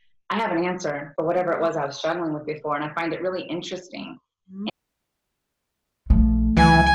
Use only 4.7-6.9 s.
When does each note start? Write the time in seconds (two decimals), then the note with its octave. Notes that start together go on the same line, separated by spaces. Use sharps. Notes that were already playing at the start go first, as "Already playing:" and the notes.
6.10 A#1 F3 A3
6.57 C#2 D#3 E3 F#3 G#5